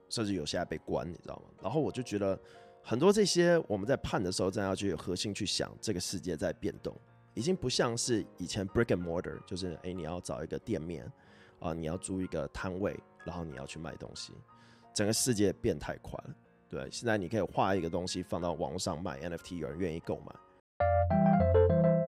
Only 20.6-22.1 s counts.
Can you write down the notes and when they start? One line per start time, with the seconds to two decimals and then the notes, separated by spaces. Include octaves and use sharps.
20.80 F2 D5 F5
21.10 E3 G3 E5 G5
21.26 G5
21.33 F5
21.39 F2 C5 E5
21.54 A4 C5
21.69 E3 G3 C5 E5
21.84 C5 E5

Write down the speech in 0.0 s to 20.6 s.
甚至有些还被关，你知道吗？然后我就觉得很多这些我们在判的时候，真的要去核心去想，这个世界在变动，已经不像是以前 brick and mortar，就是诶，你要找一个店面 啊，你要租一个摊位，然后你要去卖东西，整个世界变太快了。对，现在你可以画一个东西放到网络上卖 NFT，有人愿意购买。